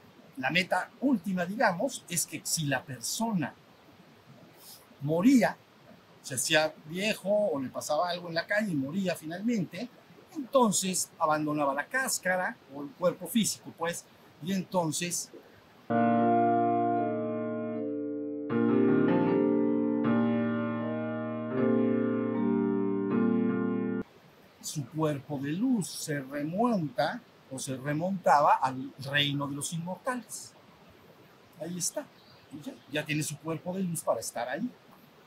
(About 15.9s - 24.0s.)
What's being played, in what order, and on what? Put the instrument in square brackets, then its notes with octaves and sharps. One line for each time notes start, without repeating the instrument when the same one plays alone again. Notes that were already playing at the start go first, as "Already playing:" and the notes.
Already playing: [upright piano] A#2 D3 [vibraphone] A#3 D#4 A#4 D5 F5
[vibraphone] D4 F4 A#4 F5
D#4 A4 D#5
D4 A4 C5
[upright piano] A#2 [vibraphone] D4 F4 A#4
[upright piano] C3
D#3
F3
[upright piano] G3 [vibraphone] A#3 D4 A4 C5
[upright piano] A#2 [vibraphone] D#4 G4 D5
[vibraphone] D#4 A#4 D#5
[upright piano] C3
[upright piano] A#2 [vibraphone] D4 A4 C5
[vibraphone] G3 A#3 D4 G4
[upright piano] A#2 [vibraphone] G3 C4 F4 A4
[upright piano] A#2